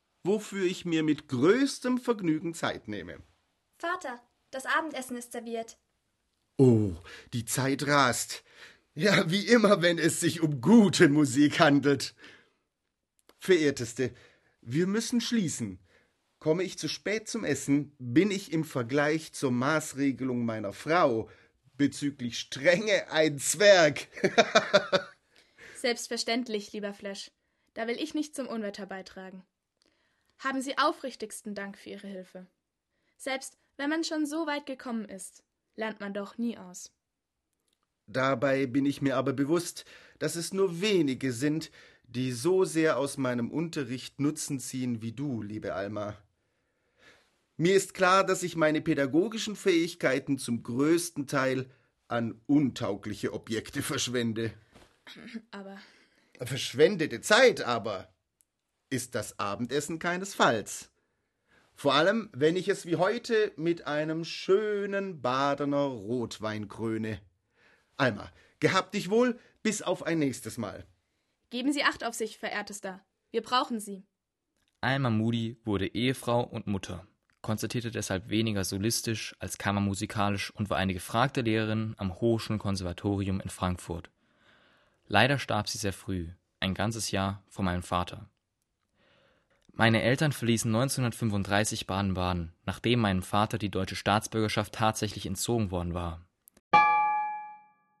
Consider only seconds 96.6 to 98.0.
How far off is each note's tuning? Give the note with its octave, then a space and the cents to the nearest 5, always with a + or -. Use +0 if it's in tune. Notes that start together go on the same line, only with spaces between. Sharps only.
G#5 +30 D6 +0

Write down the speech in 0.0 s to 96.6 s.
Wofür ich mir mit größtem Vergnügen Zeit nehme. Vater, das Abendessen ist serviert. Oh, die Zeit rast. Ja, wie immer, wenn es sich um gute Musik handelt. Verehrteste, wir müssen schließen. Komme ich zu spät zum Essen, bin ich im Vergleich zur Maßregelung meiner Frau bezüglich Strenge ein Zwerg. Selbstverständlich, lieber Flash. Da will ich nicht zum Unwetter beitragen. Haben Sie aufrichtigsten Dank für Ihre Hilfe. Selbst wenn man schon so weit gekommen ist, lernt man doch nie aus. Dabei bin ich mir aber bewusst, dass es nur wenige sind, die so sehr aus meinem Unterricht Nutzen ziehen wie du, liebe Alma. Mir ist klar, dass ich meine pädagogischen Fähigkeiten zum größten Teil an untaugliche Objekte verschwende. Aber Verschwendete Zeit aber ist das Abendessen keinesfalls. Vor allem, wenn ich es wie heute mit einem schönen Badener Rotwein kröne. Alma, gehabt dich wohl, bis auf ein nächstes Mal. geben Sie Acht auf sich, verehrtester. Wir brauchen Sie. Alma Moody wurde Ehefrau und Mutter, konzertierte deshalb weniger solistisch als kammermusikalisch und war eine gefragte Lehrerin am Hochschen Konservatorium in Frankfurt. Leider starb sie sehr früh, ein ganzes Jahr vor meinem Vater. Meine Eltern verließen 1935 Baden-Baden, nachdem meinem Vater die deutsche Staatsbürgerschaft tatsächlich entzogen worden war.